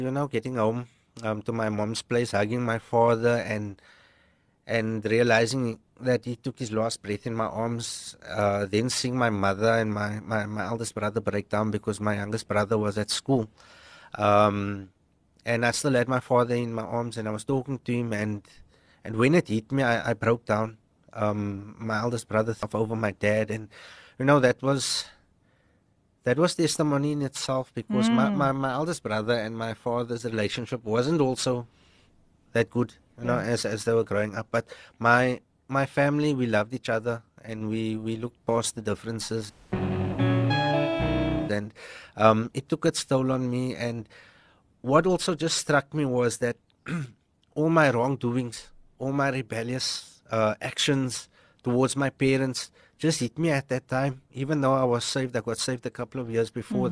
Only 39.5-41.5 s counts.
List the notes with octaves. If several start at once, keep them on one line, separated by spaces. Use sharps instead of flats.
F#1 G2 F#3
A#2 F#3 C#4
D3 G#5
E4
B1 D#3